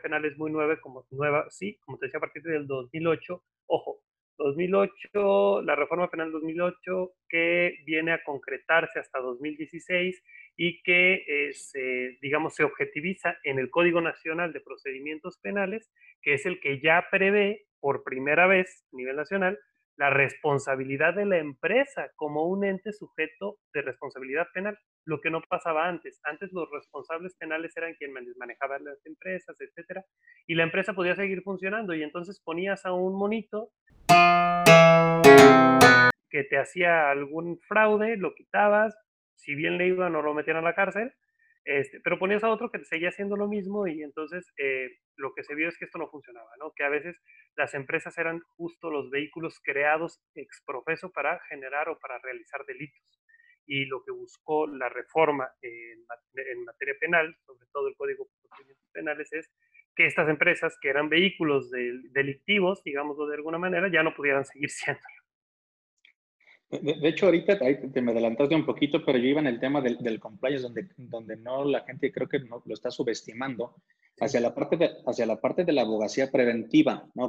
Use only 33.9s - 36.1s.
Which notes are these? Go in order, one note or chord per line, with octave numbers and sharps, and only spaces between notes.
F3 F4
E3 E4
C#3 C#4
C3 C4
B2 B3